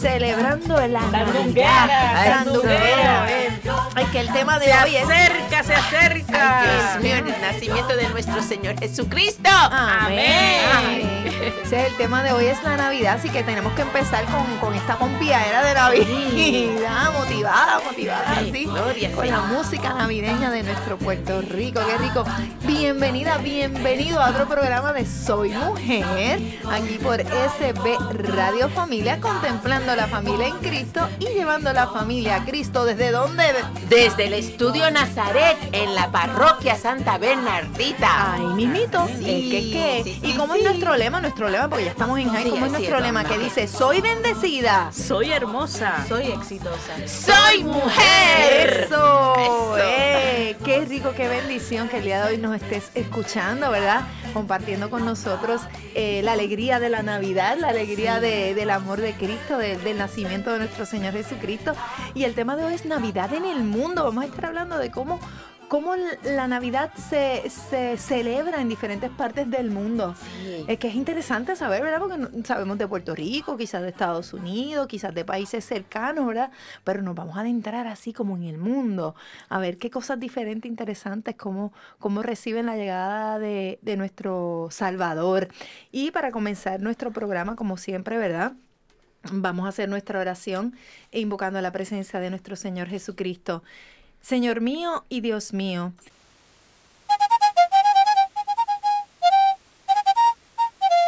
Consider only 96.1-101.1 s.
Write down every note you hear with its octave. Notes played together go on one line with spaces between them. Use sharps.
G#5
G#5
A#5
G#5
F5
G5
G#5
G5
G#5
G5
G#5
G#5
A#5
G#5
G#5
F5
G5
G5
G#5
G5
A#5
A#5
G5
F5